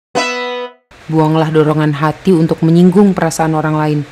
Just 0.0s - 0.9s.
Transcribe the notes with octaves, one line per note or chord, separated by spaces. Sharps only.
B3 B4 E5